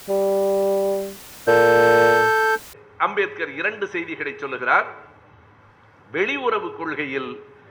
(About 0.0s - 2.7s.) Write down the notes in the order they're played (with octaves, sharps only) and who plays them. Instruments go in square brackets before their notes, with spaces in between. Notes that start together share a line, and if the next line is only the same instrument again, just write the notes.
[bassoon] G3
[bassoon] A#2 [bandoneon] A4 G6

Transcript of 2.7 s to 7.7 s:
அம்பேத்கர் இரண்டு செய்திகளை சொல்லுகிறார். வெளியுறவு கொள்கையில்